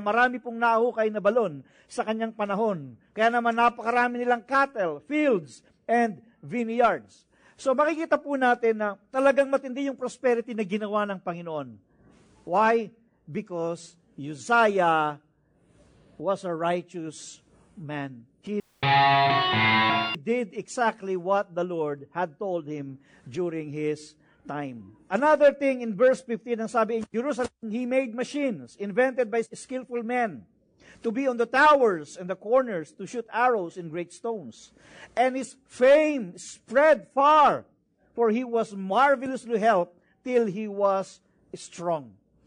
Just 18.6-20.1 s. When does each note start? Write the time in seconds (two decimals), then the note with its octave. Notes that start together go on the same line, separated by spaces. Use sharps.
18.83 C#3
19.30 F#4
19.53 A2
19.90 F5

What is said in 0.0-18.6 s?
marami pong nahukay na balon sa kanyang panahon. Kaya naman napakarami nilang cattle, fields, and vineyards. So makikita po natin na talagang matindi yung prosperity na ginawa ng Panginoon. Why? Because Uzziah was a righteous man. He